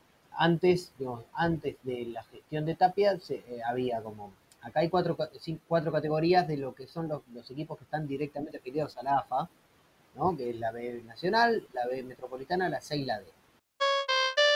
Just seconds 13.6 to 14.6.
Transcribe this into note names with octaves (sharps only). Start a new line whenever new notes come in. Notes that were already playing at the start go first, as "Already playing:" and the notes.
C#5
C5
D5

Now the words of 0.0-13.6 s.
antes, antes de la gestión de Tapia se, eh, había como, acá hay cuatro, cuatro categorías de lo que son los, equipos que están directamente afiliados a la AFA, ¿no? que es la B Nacional, la B Metropolitana, la C y la D.